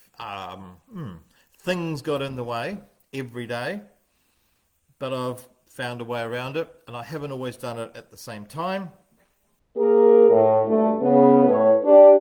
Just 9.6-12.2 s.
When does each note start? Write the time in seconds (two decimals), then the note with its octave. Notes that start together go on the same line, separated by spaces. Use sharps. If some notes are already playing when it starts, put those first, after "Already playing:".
9.77 A#3 G#4 A#4
10.30 A2
10.66 D2 G2 A3
11.01 C#3 B3
11.47 A2 B4 C#5
11.85 D4 G4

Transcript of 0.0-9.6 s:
um, hmm, things got in the way every day, but I've found a way around it, and I haven't always done it at the same time.